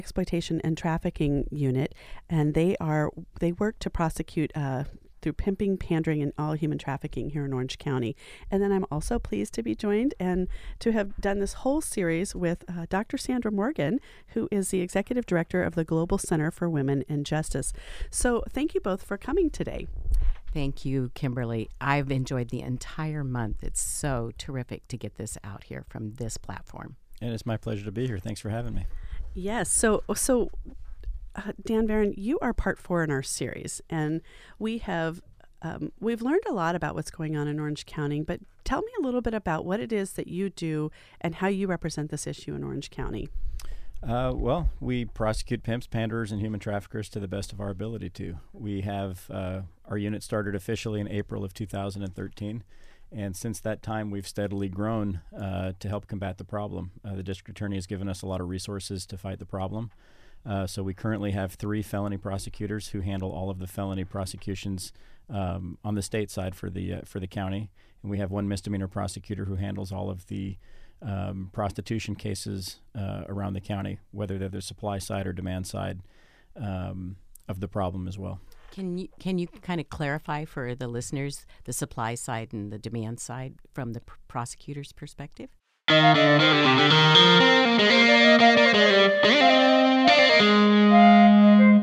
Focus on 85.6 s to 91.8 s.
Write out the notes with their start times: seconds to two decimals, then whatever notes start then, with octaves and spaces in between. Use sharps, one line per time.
85.90 D#3 D#5
86.02 F5
86.15 D3 D#5
86.27 D5
86.40 D#3 C5
86.52 D3 G4
86.64 C3 G4
86.78 D3 G4
86.89 D#3 A#4
87.15 F3
87.40 C4
87.65 A#3
87.79 G#3
87.90 A#3 C5
88.07 D5
88.19 D5
88.24 D#5
88.40 A#3 F5
88.53 A#3 D5
88.65 C5
88.74 G#3 D5
88.86 C5
88.90 G3 D5
89.24 G#3
89.33 D4
89.41 C4 F5
89.49 D#5
89.59 D5
89.69 D#5
90.04 D4 F5
90.16 C4 D5
90.29 A#3 D#5
90.40 G#3
90.91 F5
91.42 D#5
91.58 C5